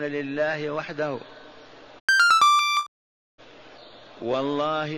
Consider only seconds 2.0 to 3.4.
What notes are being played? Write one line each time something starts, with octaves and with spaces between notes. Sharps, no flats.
G6
F6
E6
D6